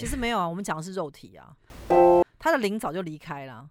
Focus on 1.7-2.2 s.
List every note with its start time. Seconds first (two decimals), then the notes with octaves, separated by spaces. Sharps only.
1.90 F3 E5 G5